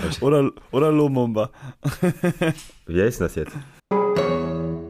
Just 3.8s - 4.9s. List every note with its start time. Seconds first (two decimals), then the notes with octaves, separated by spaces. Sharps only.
3.91 G3 G#4 B5
4.16 E2 C#5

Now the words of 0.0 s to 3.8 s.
oder, oder Lumumba. Wie heißt das jetzt?